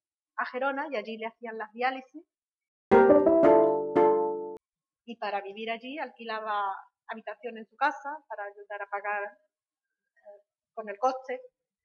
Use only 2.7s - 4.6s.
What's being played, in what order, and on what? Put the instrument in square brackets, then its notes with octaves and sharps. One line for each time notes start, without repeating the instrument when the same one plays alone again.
[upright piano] A#3 A#4 [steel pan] G4 C5 G5 A#5
[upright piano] D4 D5
E4 E5
[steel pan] D4 F4 A4
D4 F4 A4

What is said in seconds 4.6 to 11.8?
y para vivir allí alquilaba habitación en su casa para ayudar a pagar eh, con el coste